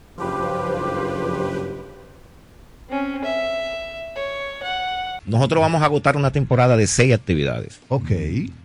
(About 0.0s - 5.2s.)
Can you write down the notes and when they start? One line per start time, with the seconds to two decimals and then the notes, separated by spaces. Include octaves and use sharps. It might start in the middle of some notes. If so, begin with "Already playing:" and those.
0.18 F#1 G2 F3 F4 G4 B4 C5 D6
2.89 C4 C#4
3.24 E5
4.16 C#5
4.63 F#5